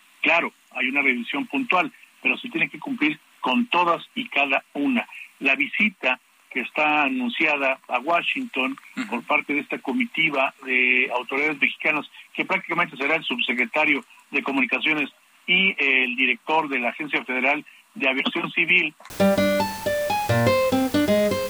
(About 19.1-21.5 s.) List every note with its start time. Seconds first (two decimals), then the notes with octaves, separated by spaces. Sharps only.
19.20 G3
19.37 D4
19.60 A5
19.86 D5
20.10 G#5
20.29 A#2
20.47 C5
20.72 C4
20.94 D4
21.08 G#3
21.31 C5